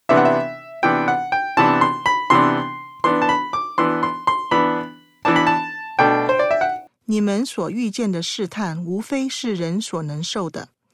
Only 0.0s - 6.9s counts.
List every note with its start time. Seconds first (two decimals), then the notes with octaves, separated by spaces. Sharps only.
0.09 C3 E3 B3 D4 E5
0.17 F#5
0.25 E5
0.83 C3 E3 B3 D4 G5
1.08 F#5
1.32 G5
1.57 C3 E3 B3 D4 A5
1.81 C6
2.06 B5
2.30 C3 E3 B3 D4 C6
3.04 E3 B3 D4 C6
3.22 A5
3.29 B5
3.53 D6
3.78 E3 B3 D4 C6
4.03 C6
4.27 C6
4.51 E3 B3 D4 B5
5.25 E3 B3 D4 A5
5.36 B5
5.47 A5
5.99 B2 A3 D4 G5
6.29 C5
6.39 D5
6.51 E5
6.61 F#5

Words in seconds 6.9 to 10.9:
你们所遇见的试探，无非是人所能受的。